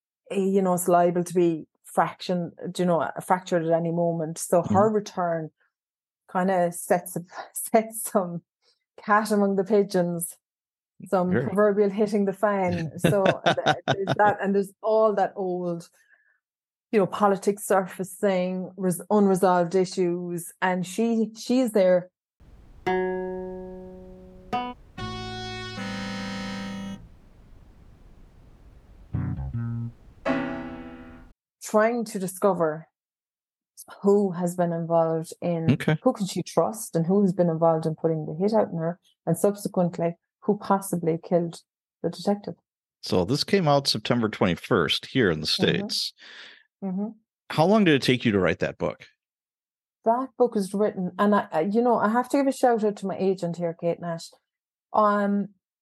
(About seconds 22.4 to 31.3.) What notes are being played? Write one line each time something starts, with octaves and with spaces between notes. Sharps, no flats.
F#3
B3
A1 F#4
G3 B3 C4 D#4
F#2 B2 D3
C2
A#2
E2 C3 E3 C#4 C#5 E5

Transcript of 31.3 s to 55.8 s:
trying to discover who has been involved in okay. who can she trust and who has been involved in putting the hit out on her, and subsequently who possibly killed the detective. So this came out September twenty first here in the mm-hmm. states. Mm-hmm. Mm-hmm. How long did it take you to write that book? That book was written, and I, you know, I have to give a shout out to my agent here, Kate Nash. Um,